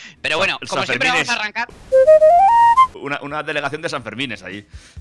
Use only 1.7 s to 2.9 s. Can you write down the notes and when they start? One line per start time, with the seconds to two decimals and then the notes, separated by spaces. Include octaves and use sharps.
1.92 C5
2.06 D#5
2.20 D#5
2.30 F5
2.39 G5
2.48 A#5
2.76 C6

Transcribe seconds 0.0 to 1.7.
Pero bueno, San como siempre Fermines, vamos a arrancar.